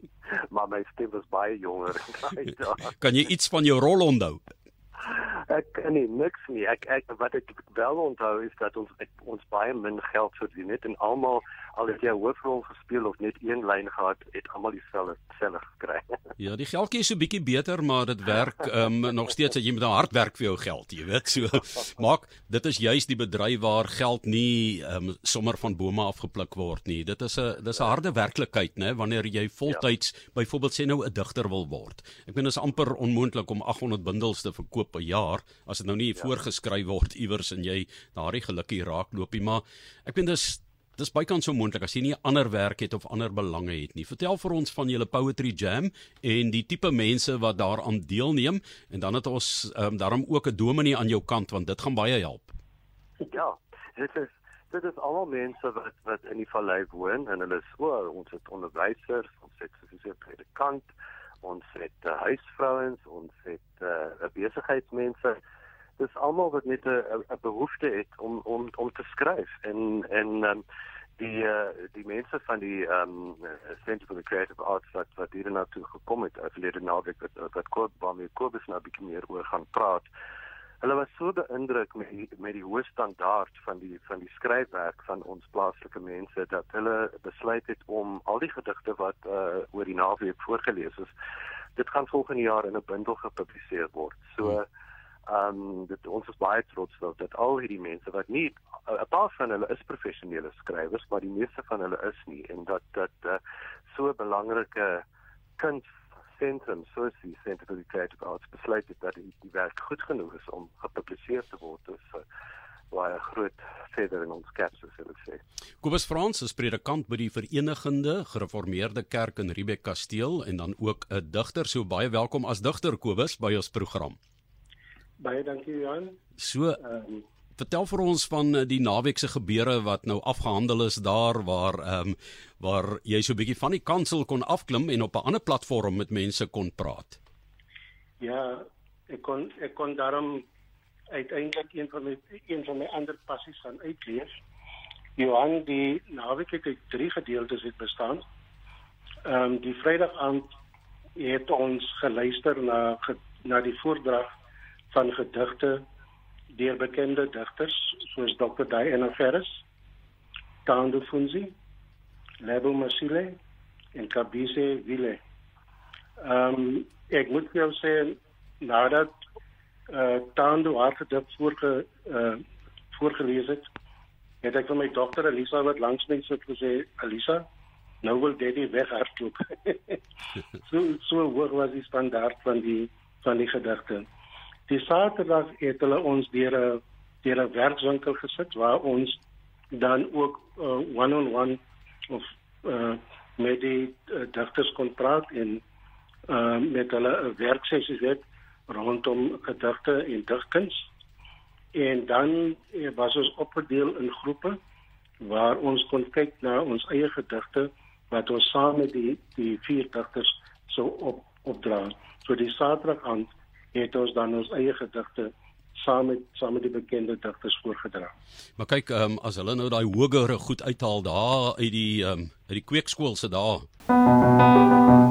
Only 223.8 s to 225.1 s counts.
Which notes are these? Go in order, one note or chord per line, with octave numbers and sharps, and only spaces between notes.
B3
B2
B2
B3
G4
B3
B2